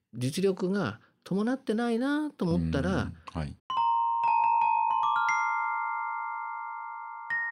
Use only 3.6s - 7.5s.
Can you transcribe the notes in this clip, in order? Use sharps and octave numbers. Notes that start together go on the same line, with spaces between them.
C6
A#5
A#5
A5
A#5
A5
C6
D6
F6
C7
A#6